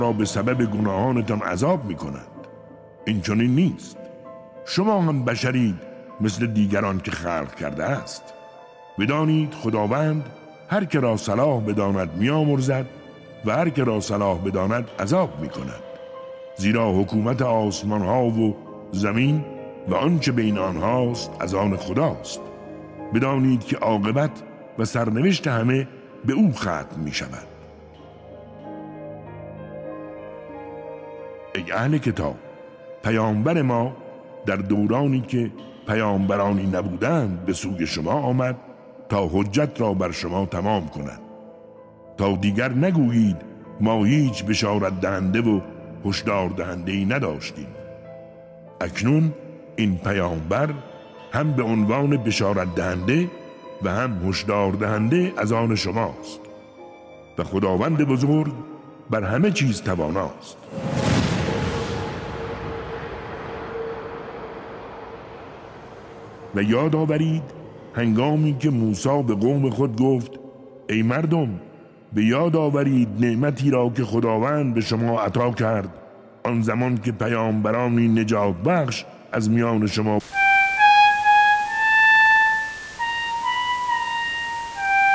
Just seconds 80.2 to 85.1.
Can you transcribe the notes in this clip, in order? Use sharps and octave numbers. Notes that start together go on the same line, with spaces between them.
G5
G#5
G#5
A5
A#5
B5
A#5
G5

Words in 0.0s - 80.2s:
را به سبب گناهانتان عذاب می کند این چنین نیست. شما هم بشرید مثل دیگران که خلق کرده است. بدانید خداوند هر که را صلاح بداند میامرزد و هر که را صلاح بداند عذاب می کند زیرا حکومت آسمان ها و زمین و آنچه بین آنهاست از آن خداست. بدانید که عاقبت و سرنوشت همه به او ختم می شود ای اهل کتاب پیامبر ما در دورانی که پیامبرانی نبودند به سوی شما آمد تا حجت را بر شما تمام کند. تا دیگر نگویید ما هیچ بشارت دهنده و هشدار دهنده ای نداشتیم. اکنون این پیامبر هم به عنوان بشارت دهنده و هم هشدار دهنده از آن شماست و خداوند بزرگ بر همه چیز تواناست. و یاد آورید هنگامی که موسی به قوم خود گفت ای مردم به یاد آورید نعمتی را که خداوند به شما عطا کرد. آن زمان که پیامبرانی نجات بخش از میان شما